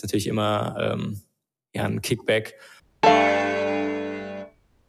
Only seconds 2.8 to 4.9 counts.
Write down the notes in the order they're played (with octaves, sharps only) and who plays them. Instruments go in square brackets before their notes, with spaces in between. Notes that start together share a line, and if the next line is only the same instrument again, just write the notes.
[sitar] G2 A3 [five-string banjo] A4 F5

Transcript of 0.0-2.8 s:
natürlich immer ähm, ja ein Kickback.